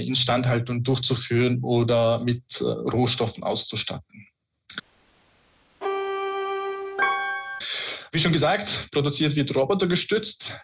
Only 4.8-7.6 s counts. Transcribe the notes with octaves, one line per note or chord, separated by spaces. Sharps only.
G4
G5 C#6